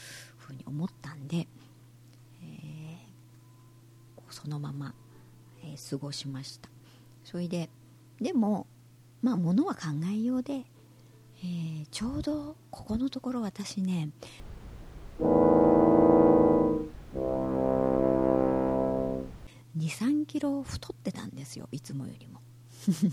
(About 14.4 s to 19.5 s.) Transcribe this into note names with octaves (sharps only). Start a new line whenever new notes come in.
E2 A2 D#3 B4
C2 E4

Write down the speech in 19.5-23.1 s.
23キロ太ってたんですよいつもよりも。